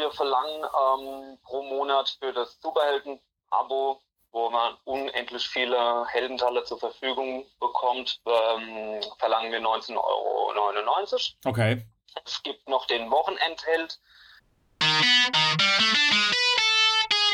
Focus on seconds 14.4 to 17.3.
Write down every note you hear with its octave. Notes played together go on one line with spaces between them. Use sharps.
D#3
B3
D#3
G3
A3
D4
G#3
B4
A4
G#4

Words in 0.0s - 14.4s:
wir verlangen ähm, pro Monat für das Superhelden-Abo wo man unendlich viele Heldentaler zur Verfügung bekommt, ähm, verlangen wir 19,99 Euro. Okay. Es gibt noch den Wochenendheld,